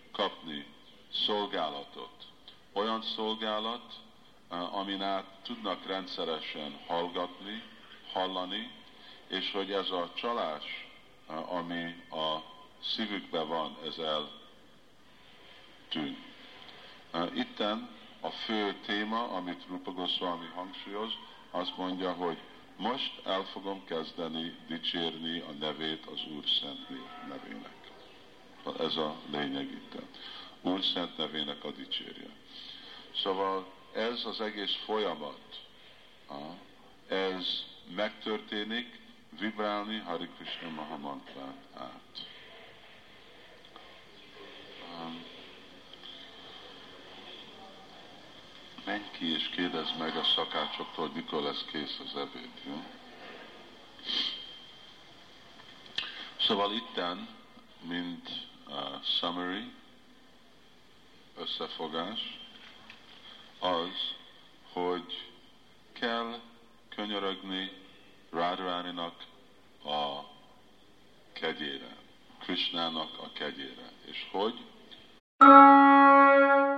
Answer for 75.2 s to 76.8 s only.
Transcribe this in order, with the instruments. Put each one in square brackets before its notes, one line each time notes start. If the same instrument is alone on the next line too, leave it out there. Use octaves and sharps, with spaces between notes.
[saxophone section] C#4 [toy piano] E6